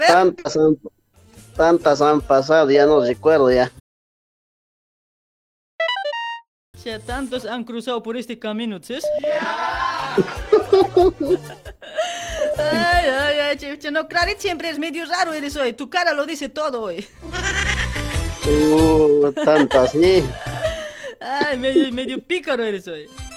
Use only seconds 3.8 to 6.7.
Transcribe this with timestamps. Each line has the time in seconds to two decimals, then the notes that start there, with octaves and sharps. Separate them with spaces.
5.80 E5
5.88 B5
5.96 G5
6.05 D5
6.13 A#5